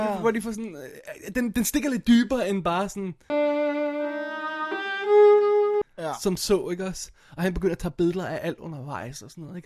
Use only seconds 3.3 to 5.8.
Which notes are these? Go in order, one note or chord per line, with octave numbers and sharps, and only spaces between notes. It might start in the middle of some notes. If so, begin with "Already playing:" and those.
Already playing: D4
D#4
G4
G#4
G#4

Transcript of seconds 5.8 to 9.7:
Ja. Som så, ikke også? Og han begynder at tage billeder af alt undervejs og sådan noget, ikke?